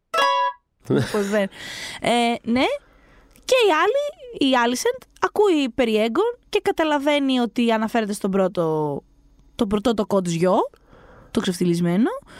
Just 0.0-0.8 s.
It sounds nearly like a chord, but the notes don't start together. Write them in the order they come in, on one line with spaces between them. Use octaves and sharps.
E5 C#5 B5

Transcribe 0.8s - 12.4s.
Πώς δεν. Ε, ναι. Και η άλλη, η Άλισεντ, ακούει περί Έγκον και καταλαβαίνει ότι αναφέρεται στον πρώτο, τον πρωτότοκό της γιο, το ξεφτυλισμένο.